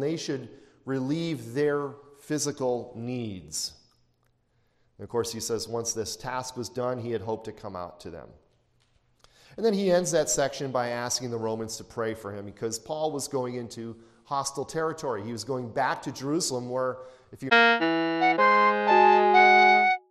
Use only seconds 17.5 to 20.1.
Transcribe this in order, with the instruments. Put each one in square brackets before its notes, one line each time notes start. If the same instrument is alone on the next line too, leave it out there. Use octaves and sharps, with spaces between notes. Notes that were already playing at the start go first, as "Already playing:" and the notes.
[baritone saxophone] A#3
E3
[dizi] F#5
[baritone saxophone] G#3 [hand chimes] C5 G6 [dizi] C6
[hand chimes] F#4 D#5 G#5 [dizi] A5
[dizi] F#5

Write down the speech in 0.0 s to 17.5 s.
they should relieve their physical needs. And of course, he says once this task was done, he had hoped to come out to them. And then he ends that section by asking the Romans to pray for him because Paul was going into hostile territory. He was going back to Jerusalem, where, if you